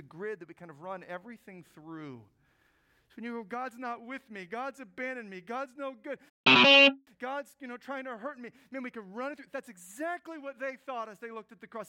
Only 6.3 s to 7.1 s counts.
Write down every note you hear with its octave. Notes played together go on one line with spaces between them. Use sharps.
C3
B2
C#4